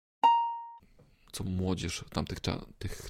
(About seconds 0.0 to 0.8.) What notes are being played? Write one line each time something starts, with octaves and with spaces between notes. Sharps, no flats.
A#5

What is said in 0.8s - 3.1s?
co młodzież tamtych tych